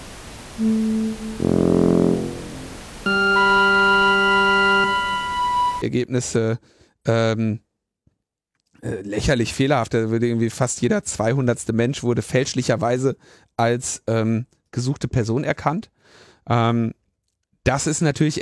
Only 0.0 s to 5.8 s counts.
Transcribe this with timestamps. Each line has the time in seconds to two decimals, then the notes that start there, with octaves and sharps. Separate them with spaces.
0.59 A3
1.39 F1
3.06 G3 F6
3.35 B5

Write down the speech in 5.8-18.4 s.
Ergebnisse ähm, äh, lächerlich fehlerhaft. Da würde irgendwie fast jeder 200. Mensch wurde fälschlicherweise als ähm, gesuchte Person erkannt. Ähm, das ist natürlich